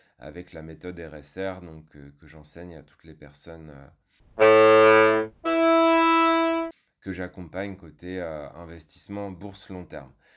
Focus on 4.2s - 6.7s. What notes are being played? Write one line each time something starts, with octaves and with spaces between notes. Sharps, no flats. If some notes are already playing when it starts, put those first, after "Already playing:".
A2
E4